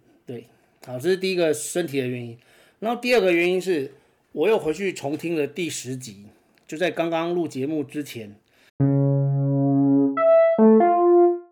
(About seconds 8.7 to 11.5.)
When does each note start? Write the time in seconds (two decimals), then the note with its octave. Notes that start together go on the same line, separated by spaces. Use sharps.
8.80 C#3
10.17 E5
10.58 A3
10.80 F4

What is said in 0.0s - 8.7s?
对。好，这是第一个身体的原因。然后第二个原因是，我又回去重听了第十集，就在刚刚录节目之前，